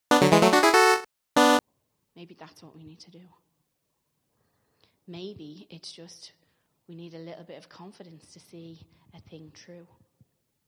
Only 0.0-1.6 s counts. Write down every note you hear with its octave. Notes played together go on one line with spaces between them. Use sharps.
B3 D4
D3 F#3
E3 G#3
F#3 A3
D4 F#4
E4 G#4
F#4 A4
B3 D4